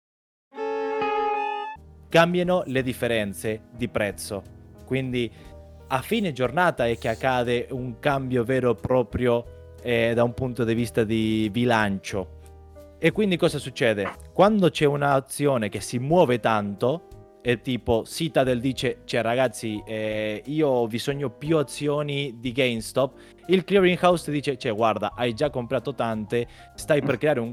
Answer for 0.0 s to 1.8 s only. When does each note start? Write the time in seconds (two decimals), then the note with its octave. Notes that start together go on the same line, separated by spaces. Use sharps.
0.54 C#4 A4
1.02 G#4
1.37 A5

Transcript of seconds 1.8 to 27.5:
cambiano le differenze di prezzo. Quindi a fine giornata è che accade un cambio vero e proprio eh, da un punto di vista di bilancio. E quindi cosa succede? Quando c'è un'azione che si muove tanto, e tipo Citadel dice, cioè ragazzi, eh, io ho bisogno più azioni di GameStop, il clearing house ti dice, cioè guarda, hai già comprato tante, stai per creare un